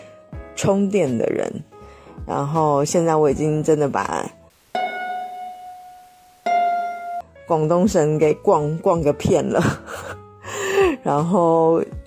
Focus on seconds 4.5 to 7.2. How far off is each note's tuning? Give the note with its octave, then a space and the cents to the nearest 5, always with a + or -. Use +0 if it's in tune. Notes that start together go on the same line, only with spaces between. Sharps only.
F#5 -25
F5 +0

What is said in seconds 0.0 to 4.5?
充电的人。然后现在我已经真的把